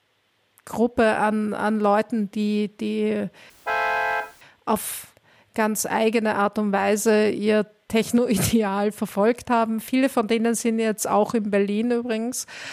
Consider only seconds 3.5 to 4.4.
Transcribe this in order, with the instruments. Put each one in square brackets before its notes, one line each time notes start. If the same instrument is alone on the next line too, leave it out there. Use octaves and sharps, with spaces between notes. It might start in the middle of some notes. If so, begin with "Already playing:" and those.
[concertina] A4 C5 E5 F5 G#5 B5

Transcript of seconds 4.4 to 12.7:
auf ganz eigene Art und Weise ihr Techno-Ideal verfolgt haben. Viele von denen sind jetzt auch in Berlin übrigens.